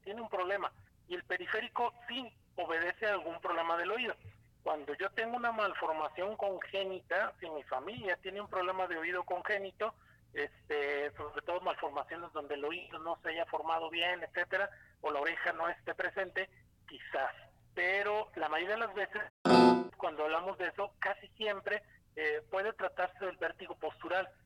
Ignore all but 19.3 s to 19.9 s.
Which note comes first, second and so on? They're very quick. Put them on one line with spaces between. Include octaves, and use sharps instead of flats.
F2 B2 F3